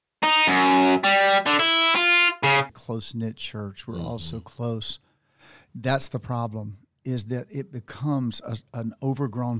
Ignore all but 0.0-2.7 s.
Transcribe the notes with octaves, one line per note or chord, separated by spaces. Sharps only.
D#4
F#2
G3
D3
E4
F4
C#3